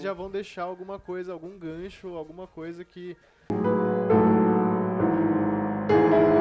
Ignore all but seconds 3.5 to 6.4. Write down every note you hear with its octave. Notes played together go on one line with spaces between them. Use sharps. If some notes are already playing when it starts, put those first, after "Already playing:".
Already playing: A1 G#2 F#3 G#4
B4
A1 G#2 F#3 A4
G#1 G#2 E3
G#1 G#2 E3 G#4
E4